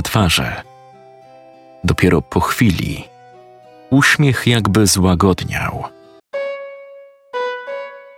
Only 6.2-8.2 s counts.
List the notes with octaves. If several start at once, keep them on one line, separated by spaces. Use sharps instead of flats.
C#5
B4
C#5